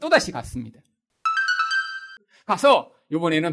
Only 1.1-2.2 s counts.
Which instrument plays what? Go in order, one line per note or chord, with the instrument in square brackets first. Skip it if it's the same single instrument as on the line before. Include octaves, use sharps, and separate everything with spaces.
[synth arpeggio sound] E6
G6
F#6
E6
G6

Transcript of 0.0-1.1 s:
또다시 갔습니다.